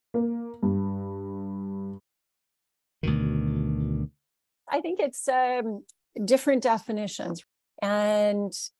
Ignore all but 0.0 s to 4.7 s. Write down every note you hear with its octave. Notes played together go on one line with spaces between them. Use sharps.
A#3
G2
D2 B2 D#3